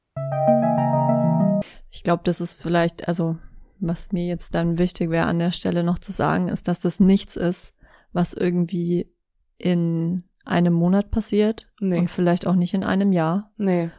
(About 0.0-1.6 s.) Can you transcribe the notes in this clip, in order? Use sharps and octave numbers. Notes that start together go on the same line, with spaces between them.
C#3 E5
C#3 D#5 G5
A#3 D#5 G5
E3 E5 G#5
C#3 G5 A#5
C#3 D#5
A#3 E5
E3
G3 D#5